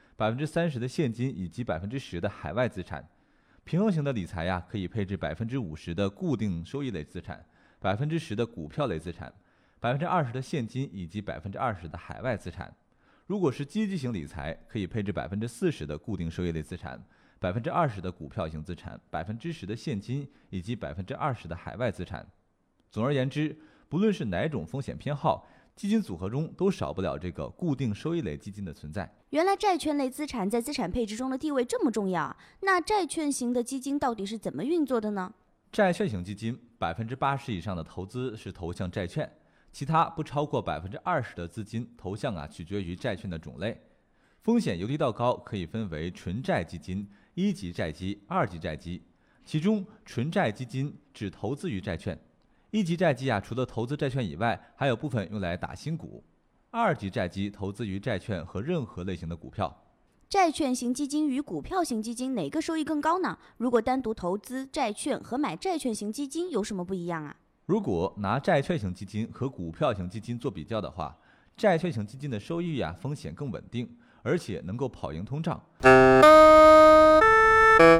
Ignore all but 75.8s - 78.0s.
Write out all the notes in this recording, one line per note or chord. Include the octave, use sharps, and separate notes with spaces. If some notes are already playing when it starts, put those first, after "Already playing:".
C3
D#4
A4
E3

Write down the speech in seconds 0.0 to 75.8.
百分之三十的现金以及百分之十的海外资产。平衡型的理财呀，可以配置百分之五十的固定收益类资产，百分之十的股票类资产，百分之二十的现金以及百分之二十的海外资产。如果是积极型理财，可以配置百分之四十的固定收益类资产，百分之二十的股票型资产，百分之十的现金以及百分之二十的海外资产。总而言之。不论是哪种风险偏好，基金组合中都少不了这个固定收益类基金的存在。原来债券类资产在资产配置中的地位这么重要啊，那债券型的基金到底是怎么运作的呢？债券型基金百分之八十以上的投资是投向债券，其他不超过百分之二十的资金投向啊取决于债券的种类。风险由低到高可以分为纯债基金、一级债基、二级债基，其中纯债基金只投资于债券。一级债基啊，除了投资债券以外，还有部分用来打新股。二级债基投资于债券和任何类型的股票。债券型基金与股票型基金哪个收益更高呢？如果单独投资债券和买债券型基金有什么不一样啊？如果拿债券型基金和股票型基金做比较的话，债券型基金的收益啊风险更稳定，而且能够跑赢通胀，